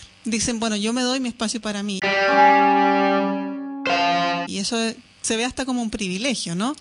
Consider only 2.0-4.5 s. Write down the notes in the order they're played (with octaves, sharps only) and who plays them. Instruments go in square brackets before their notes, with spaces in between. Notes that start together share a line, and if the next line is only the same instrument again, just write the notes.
[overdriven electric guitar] G3
[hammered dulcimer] C#4
[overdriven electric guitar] C5 F5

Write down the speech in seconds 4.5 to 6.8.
Y eso se ve hasta como un privilegio, ¿no?